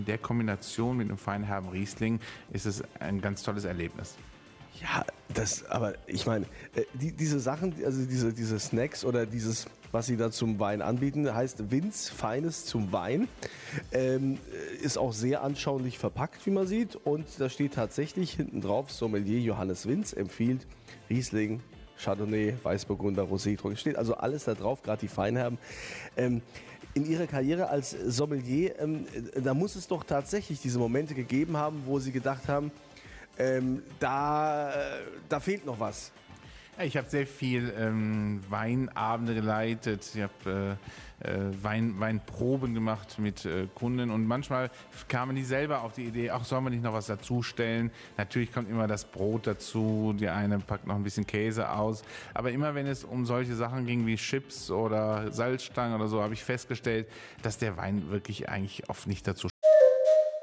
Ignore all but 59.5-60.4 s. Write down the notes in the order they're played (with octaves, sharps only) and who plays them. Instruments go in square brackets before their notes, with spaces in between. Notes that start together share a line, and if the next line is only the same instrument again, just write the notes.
[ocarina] D#5
D5
C5
D#5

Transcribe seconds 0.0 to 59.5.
der Kombination mit einem feinherben Riesling ist es ein ganz tolles Erlebnis. Ja, das, aber ich meine, äh, die, diese Sachen, also diese, diese Snacks oder dieses, was sie da zum Wein anbieten, heißt Winz Feines zum Wein. Ähm, ist auch sehr anschaulich verpackt, wie man sieht. Und da steht tatsächlich hinten drauf, Sommelier Johannes Winz empfiehlt Riesling, Chardonnay, Weißburgunder, Rosé, steht also alles da drauf, gerade die Feinherben. Ähm, in Ihrer Karriere als Sommelier, ähm, da muss es doch tatsächlich diese Momente gegeben haben, wo Sie gedacht haben, ähm, da, da fehlt noch was. Ich habe sehr viel ähm, Weinabende geleitet. Ich habe äh, äh, Wein, Weinproben gemacht mit äh, Kunden und manchmal kamen die selber auf die Idee, ach, sollen wir nicht noch was dazustellen? Natürlich kommt immer das Brot dazu, die eine packt noch ein bisschen Käse aus. Aber immer wenn es um solche Sachen ging wie Chips oder Salzstangen oder so, habe ich festgestellt, dass der Wein wirklich eigentlich oft nicht dazu